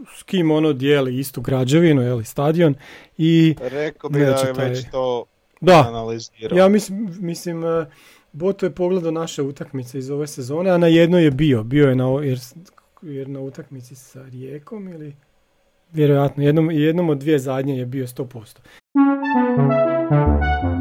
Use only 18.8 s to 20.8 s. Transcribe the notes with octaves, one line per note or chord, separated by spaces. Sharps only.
C#4
A5
B3
C#3
E5
E4
D3
D2
F#5
F2